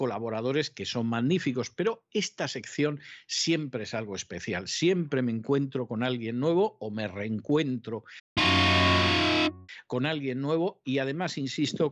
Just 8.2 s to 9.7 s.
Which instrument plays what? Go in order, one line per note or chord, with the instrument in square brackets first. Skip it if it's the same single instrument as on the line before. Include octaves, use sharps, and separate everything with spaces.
[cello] F#2 F#4 [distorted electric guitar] D#4 F4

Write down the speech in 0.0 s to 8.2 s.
colaboradores que son magníficos, pero esta sección siempre es algo especial. Siempre me encuentro con alguien nuevo o me reencuentro